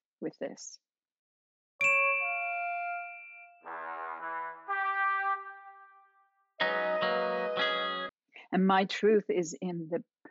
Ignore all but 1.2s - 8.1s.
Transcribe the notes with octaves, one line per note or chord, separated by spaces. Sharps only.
C#5 D7 E7
F5
E2
E3
G4
F#3 G#3 C#4 D#4 B4 D#5
F#3 A#3
F#3 C#4 G#4